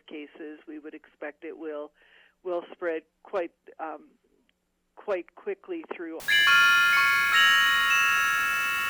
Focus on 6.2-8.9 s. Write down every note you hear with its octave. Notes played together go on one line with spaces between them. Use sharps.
G#6 A6 C7 D7 F#7
C#6 F6 A6 D#7
C#6 C#7
E6 G#6 A#6 F7 F#7
E7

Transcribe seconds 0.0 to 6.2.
cases. We would expect it will will spread quite um, quite quickly through